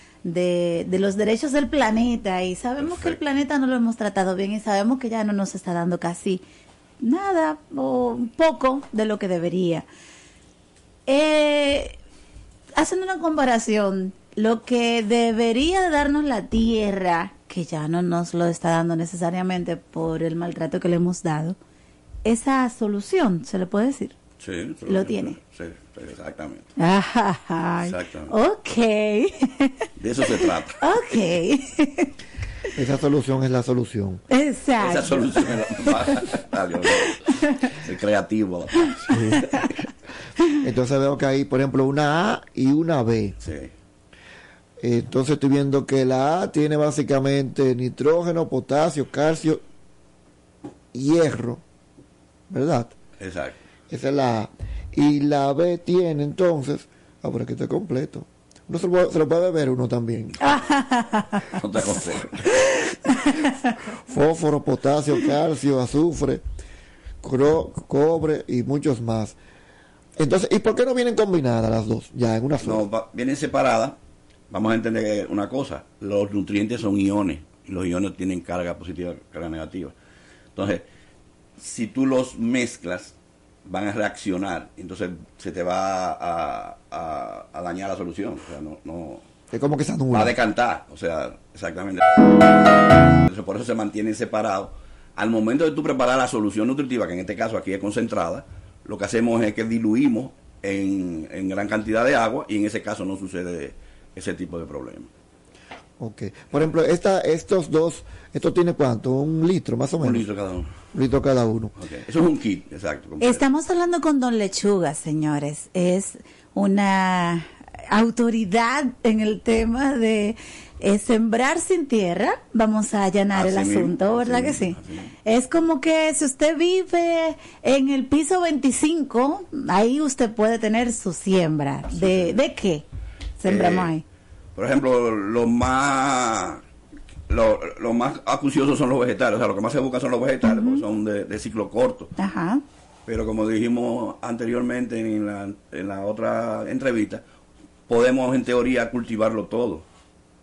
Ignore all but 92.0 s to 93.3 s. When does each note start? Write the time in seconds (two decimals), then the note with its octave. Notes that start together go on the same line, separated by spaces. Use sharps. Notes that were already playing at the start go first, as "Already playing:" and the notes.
Already playing: E5 F#5
92.17 E3 G#3 B3 D#4
92.41 E5 F#5
92.65 D#5 F5
92.90 E2 C#3 E3 E5 F#5